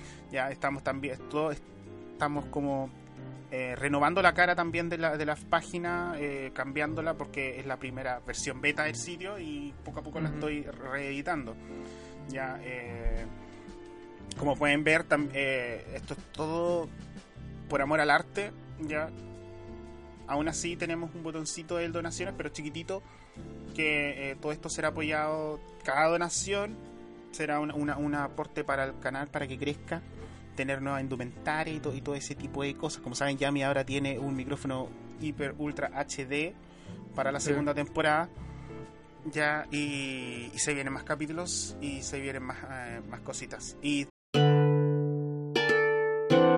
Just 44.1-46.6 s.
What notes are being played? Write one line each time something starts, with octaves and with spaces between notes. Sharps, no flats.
D3 B4 B5
A#4 D5 G#5 A5
A4
E3 C4 D4 F#5